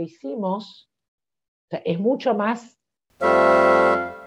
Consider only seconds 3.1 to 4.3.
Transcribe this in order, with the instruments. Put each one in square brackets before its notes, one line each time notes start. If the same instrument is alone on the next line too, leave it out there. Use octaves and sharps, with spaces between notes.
[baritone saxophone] F2 [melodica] G3 A3 E5 [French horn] C5 [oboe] F5